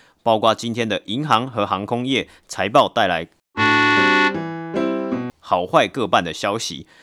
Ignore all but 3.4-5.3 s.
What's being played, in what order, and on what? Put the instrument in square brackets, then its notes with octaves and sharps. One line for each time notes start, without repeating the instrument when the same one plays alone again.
[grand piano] A2 [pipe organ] D4 F#4
[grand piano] G3 C4
E3
G3 C4 E4
B2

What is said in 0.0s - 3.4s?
包括今天的银行和航空业财报带来。